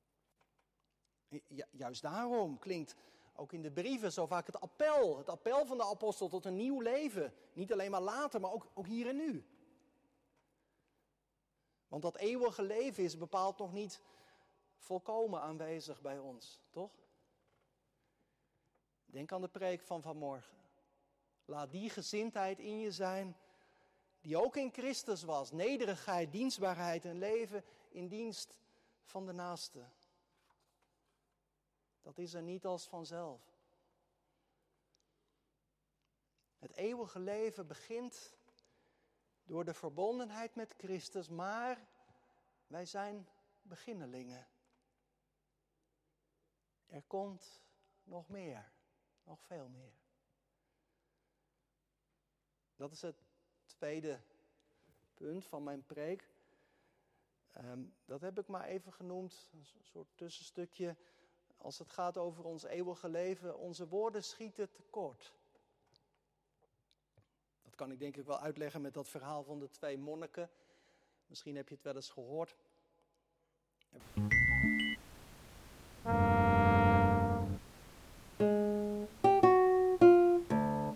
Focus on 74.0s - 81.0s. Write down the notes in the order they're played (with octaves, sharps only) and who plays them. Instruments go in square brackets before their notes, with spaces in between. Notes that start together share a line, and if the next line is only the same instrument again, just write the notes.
[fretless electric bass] G#2
[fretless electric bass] F1 B1 [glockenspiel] B6 C7
[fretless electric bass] C2
A3 D4
[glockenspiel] F#7
[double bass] F1 G2 [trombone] A#3
[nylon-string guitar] G#3
G4
F#4
F4
D2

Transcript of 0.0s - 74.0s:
juist daarom klinkt ook in de brieven zo vaak het appel. Het appel van de apostel tot een nieuw leven. Niet alleen maar later, maar ook, ook hier en nu. Want dat eeuwige leven is bepaald nog niet volkomen aanwezig bij ons, toch? Denk aan de preek van vanmorgen. Laat die gezindheid in je zijn die ook in Christus was. Nederigheid, dienstbaarheid en leven in dienst van de naaste. Dat is er niet als vanzelf. Het eeuwige leven begint door de verbondenheid met Christus, maar wij zijn beginnelingen. Er komt nog meer, nog veel meer. Dat is het tweede punt van mijn preek. Ehm, dat heb ik maar even genoemd, een soort tussenstukje. Als het gaat over ons eeuwige leven, onze woorden schieten tekort. Dat kan ik denk ik wel uitleggen met dat verhaal van de twee monniken. Misschien heb je het wel eens gehoord. Er